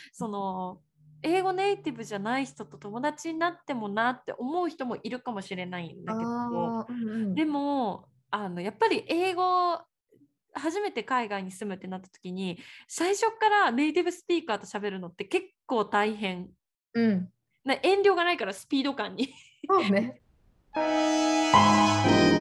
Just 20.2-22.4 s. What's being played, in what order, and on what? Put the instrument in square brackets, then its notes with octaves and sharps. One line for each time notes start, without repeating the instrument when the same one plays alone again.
[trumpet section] B3 E5 G#5 [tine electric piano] D#4
[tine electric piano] G#2 [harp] B5 C6
[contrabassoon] E1 [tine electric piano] F3 A#3 D#4 [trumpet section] D#5 G5